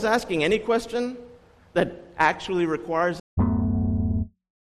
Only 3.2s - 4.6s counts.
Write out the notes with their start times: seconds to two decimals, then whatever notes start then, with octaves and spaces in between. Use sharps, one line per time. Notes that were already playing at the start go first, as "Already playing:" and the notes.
3.37 D1 F#2 A3 B3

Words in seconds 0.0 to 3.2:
asking any question that actually requires